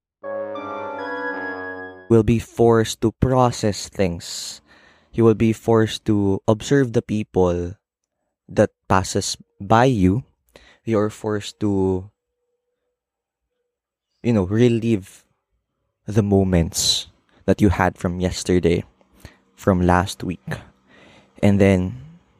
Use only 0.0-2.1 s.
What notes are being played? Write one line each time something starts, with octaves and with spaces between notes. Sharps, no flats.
G#2 C#5
G2 C#4 D4 D6
B4 G#6
F#2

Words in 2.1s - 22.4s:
will be forced to process things. You will be forced to observe the people that passes by you. You're forced to, you know, relive the moments that you had from yesterday, from last week. And then,